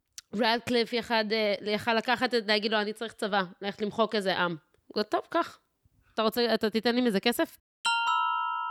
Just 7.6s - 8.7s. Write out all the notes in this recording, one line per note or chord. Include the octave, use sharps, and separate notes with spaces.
A#5 F6 F7 G7
B5 E6